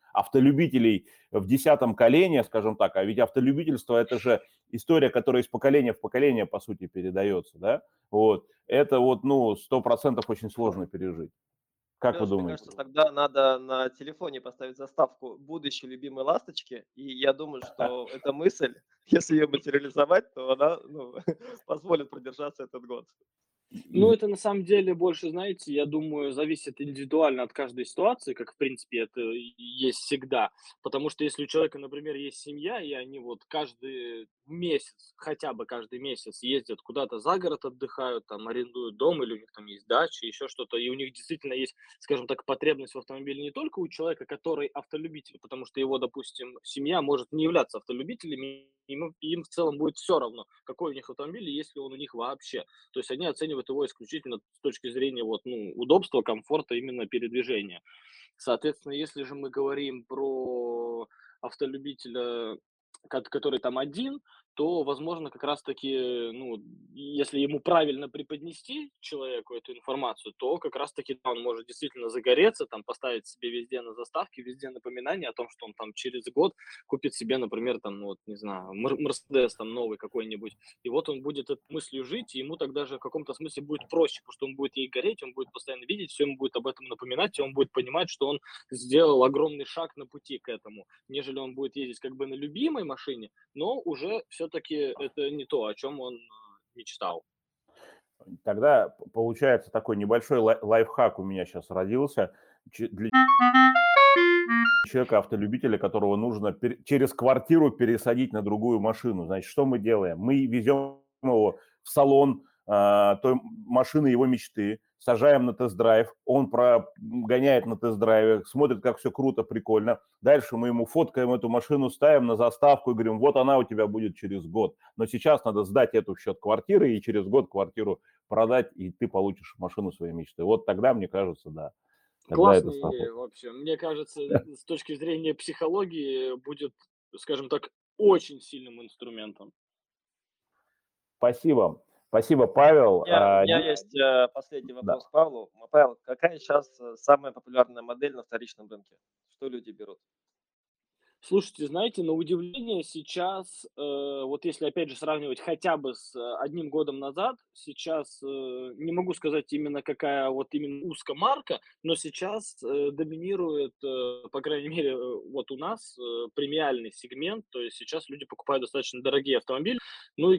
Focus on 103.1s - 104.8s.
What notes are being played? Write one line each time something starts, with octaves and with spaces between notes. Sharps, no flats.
C4
C#6
B3
C4
F5
C#5
F4
A#3
F6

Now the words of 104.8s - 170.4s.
человека автолюбителя, которого нужно через квартиру пересадить на другую машину. Значит, что мы делаем? Мы везем его в салон э, той машины его мечты, сажаем на тест-драйв, он прогоняет на тест-драйве, смотрит, как все круто, прикольно. Дальше мы ему фоткаем эту машину, ставим на заставку и говорим, вот она у тебя будет через год. Но сейчас надо сдать эту в счет квартиры и через год квартиру продать, и ты получишь машину своей мечты. Вот тогда, мне кажется, да. Тогда Классная идея вообще. Мне кажется, с точки зрения психологии будет, скажем так, очень сильным инструментом. Спасибо. Спасибо, Павел. Я, а, у меня есть э, последний вопрос да. Павлу. Павел, какая сейчас э, самая популярная модель на вторичном рынке? Что люди берут? Слушайте, знаете, на удивление сейчас, э, вот если опять же сравнивать хотя бы с э, одним годом назад, сейчас э, не могу сказать именно какая вот именно узкая марка, но сейчас э, доминирует, э, по крайней мере, э, вот у нас э, премиальный сегмент, то есть сейчас люди покупают достаточно дорогие автомобили, ну и,